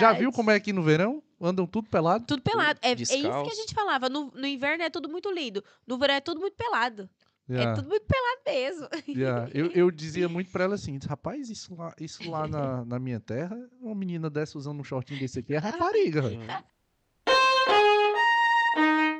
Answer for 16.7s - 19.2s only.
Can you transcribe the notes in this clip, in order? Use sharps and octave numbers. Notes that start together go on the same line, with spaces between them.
C5
G#4
A#5
D#4